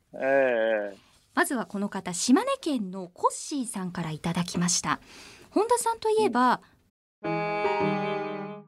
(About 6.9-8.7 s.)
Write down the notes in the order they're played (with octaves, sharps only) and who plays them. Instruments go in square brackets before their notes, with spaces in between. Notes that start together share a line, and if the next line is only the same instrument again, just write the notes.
[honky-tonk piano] E3 [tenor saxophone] G#3
[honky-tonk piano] G4 A#5
D#3 G3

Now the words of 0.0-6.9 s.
ええ。まずはこの方、島根県のコッシーさんからいただきました。本田さんといえば、